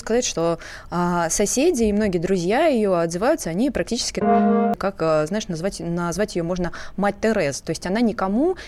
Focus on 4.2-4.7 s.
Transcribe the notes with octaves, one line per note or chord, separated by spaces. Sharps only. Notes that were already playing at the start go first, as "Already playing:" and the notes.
G#3 A#3
A#3